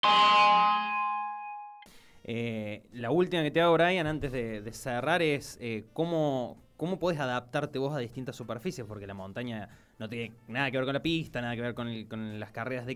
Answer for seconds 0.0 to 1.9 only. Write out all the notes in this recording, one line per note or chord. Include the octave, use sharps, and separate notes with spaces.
G#5 C6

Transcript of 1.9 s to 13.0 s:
Eh, la última que te hago, Brian, antes de, cerrar, es eh, cómo, cómo podés adaptarte vos a distintas superficies, porque la montaña no tiene nada que ver con la pista, nada que ver con, las carreras de